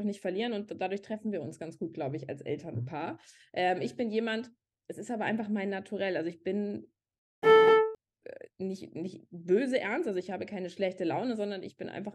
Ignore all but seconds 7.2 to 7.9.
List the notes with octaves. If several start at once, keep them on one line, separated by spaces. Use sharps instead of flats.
A4